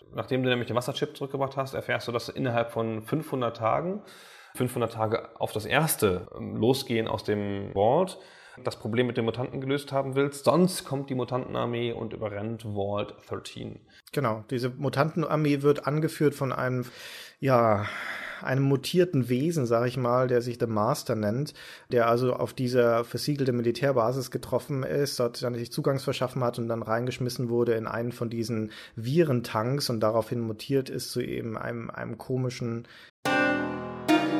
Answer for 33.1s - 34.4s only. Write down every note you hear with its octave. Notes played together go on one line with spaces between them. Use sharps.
E2 B2 G#3 C4 D4
C#3 E3 G3 A#3 D#4 F4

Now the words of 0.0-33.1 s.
Nachdem du nämlich den Wasserchip zurückgebracht hast, erfährst du, dass innerhalb von 500 Tagen, 500 Tage auf das erste ähm, Losgehen aus dem Vault, das Problem mit den Mutanten gelöst haben willst. Sonst kommt die Mutantenarmee und überrennt Vault 13. Genau, diese Mutantenarmee wird angeführt von einem, ja, einem mutierten Wesen, sag ich mal, der sich The Master nennt, der also auf dieser versiegelte Militärbasis getroffen ist, dort dann sich Zugangs verschaffen hat und dann reingeschmissen wurde in einen von diesen Virentanks und daraufhin mutiert ist zu eben einem, einem komischen,